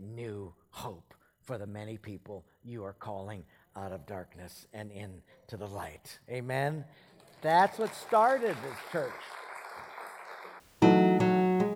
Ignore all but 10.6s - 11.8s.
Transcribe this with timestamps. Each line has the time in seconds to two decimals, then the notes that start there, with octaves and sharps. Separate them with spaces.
10.82 E3 F#3 A3 D#4
11.20 F#3
11.60 G#3